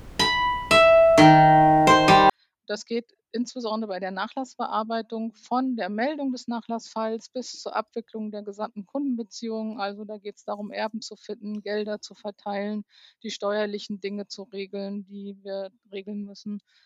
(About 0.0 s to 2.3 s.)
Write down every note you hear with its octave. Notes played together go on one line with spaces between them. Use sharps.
B5
E5
D#3
C5
G3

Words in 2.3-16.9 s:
Das geht insbesondere bei der Nachlassbearbeitung von der Meldung des Nachlassfalls bis zur Abwicklung der gesamten Kundenbeziehungen. Also da geht es darum, Erben zu finden, Gelder zu verteilen, die steuerlichen Dinge zu regeln, die wir regeln müssen